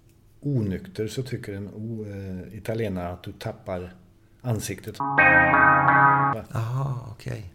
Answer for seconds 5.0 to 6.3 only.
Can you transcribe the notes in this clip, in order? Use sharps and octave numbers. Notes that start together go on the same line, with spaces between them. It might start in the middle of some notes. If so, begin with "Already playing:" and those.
Already playing: C#3
F2 D#4
C#3
C#3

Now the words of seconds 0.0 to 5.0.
onykter så tycker en eh, italienare att du tappar ansiktet.